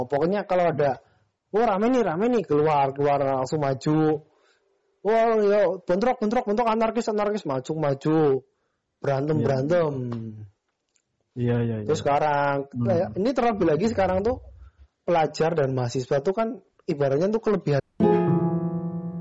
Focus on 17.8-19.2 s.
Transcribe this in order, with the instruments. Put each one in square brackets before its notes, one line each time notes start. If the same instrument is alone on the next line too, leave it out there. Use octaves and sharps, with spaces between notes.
[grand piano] F3 [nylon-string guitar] A3 E4 G#4
[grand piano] E3